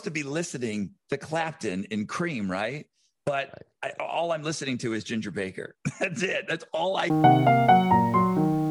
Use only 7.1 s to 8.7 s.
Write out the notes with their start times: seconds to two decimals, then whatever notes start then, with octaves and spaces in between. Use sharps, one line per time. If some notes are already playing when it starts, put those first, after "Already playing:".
Already playing: D#3
7.24 C3 F#5
7.46 A#3 F5
7.68 F#3 F#5
7.91 A#2 A#5
8.14 F#3 C6
8.36 D#3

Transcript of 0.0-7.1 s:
to be listening to Clapton in Cream, right? But I, all I'm listening to is Ginger Baker. That's it. That's all I